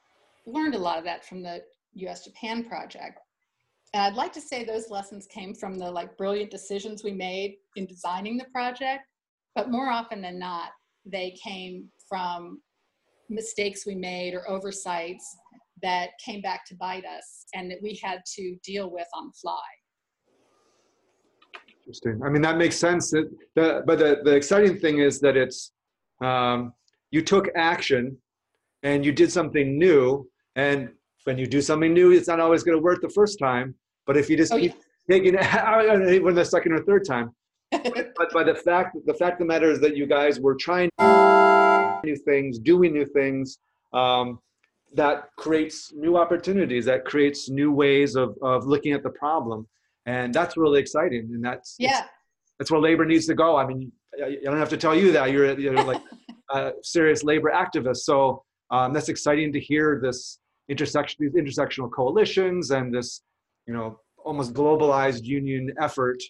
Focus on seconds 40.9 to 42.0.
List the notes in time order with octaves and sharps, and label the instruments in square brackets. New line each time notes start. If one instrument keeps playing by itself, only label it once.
[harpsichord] A2 G3 [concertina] E4 F5 [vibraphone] G5 A5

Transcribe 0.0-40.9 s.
learned a lot of that from the US Japan project. And I'd like to say those lessons came from the like brilliant decisions we made in designing the project, but more often than not, they came from mistakes we made or oversights that came back to bite us and that we had to deal with on the fly. Interesting. I mean, that makes sense. That the, but the, the exciting thing is that it's um, you took action and you did something new. And when you do something new, it's not always going to work the first time. But if you just oh, keep yeah. taking it when the second or third time, but by the fact the fact of the matter is that you guys were trying